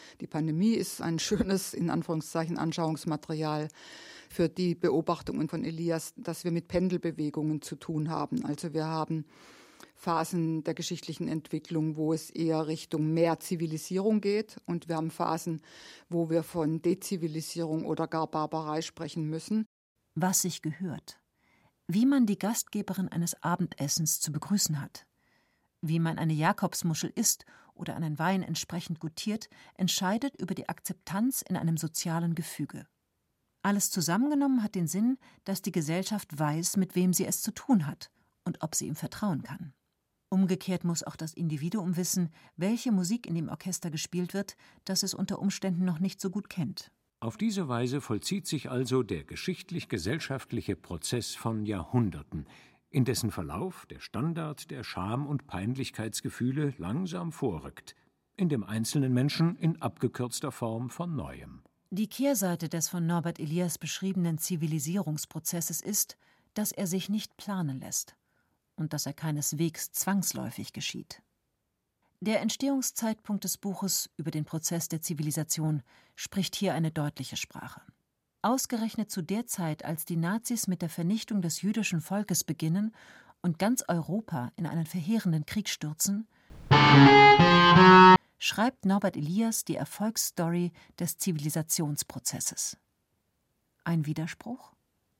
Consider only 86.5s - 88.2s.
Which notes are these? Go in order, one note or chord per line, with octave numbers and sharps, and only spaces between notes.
C#2 A4
C#3
G#4
F3
F#3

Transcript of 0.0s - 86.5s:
Die Pandemie ist ein schönes, in Anführungszeichen, Anschauungsmaterial für die Beobachtungen von Elias, dass wir mit Pendelbewegungen zu tun haben. Also wir haben Phasen der geschichtlichen Entwicklung, wo es eher Richtung mehr Zivilisierung geht. Und wir haben Phasen, wo wir von Dezivilisierung oder gar Barbarei sprechen müssen. Was sich gehört. Wie man die Gastgeberin eines Abendessens zu begrüßen hat. Wie man eine Jakobsmuschel isst oder einen Wein entsprechend gutiert, entscheidet über die Akzeptanz in einem sozialen Gefüge. Alles zusammengenommen hat den Sinn, dass die Gesellschaft weiß, mit wem sie es zu tun hat und ob sie ihm vertrauen kann. Umgekehrt muss auch das Individuum wissen, welche Musik in dem Orchester gespielt wird, das es unter Umständen noch nicht so gut kennt. Auf diese Weise vollzieht sich also der geschichtlich-gesellschaftliche Prozess von Jahrhunderten, in dessen Verlauf der Standard der Scham- und Peinlichkeitsgefühle langsam vorrückt, in dem einzelnen Menschen in abgekürzter Form von Neuem. Die Kehrseite des von Norbert Elias beschriebenen Zivilisierungsprozesses ist, dass er sich nicht planen lässt und dass er keineswegs zwangsläufig geschieht. Der Entstehungszeitpunkt des Buches über den Prozess der Zivilisation spricht hier eine deutliche Sprache. Ausgerechnet zu der Zeit, als die Nazis mit der Vernichtung des jüdischen Volkes beginnen und ganz Europa in einen verheerenden Krieg stürzen,